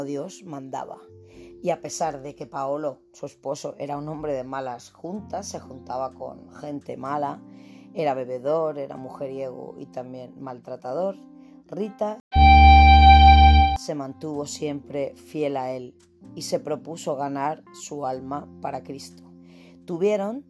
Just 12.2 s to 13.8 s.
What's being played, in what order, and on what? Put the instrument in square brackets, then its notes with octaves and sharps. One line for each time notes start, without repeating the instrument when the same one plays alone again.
[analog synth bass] D2 [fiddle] G5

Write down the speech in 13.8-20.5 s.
se mantuvo siempre fiel a él y se propuso ganar su alma para Cristo. Tuvieron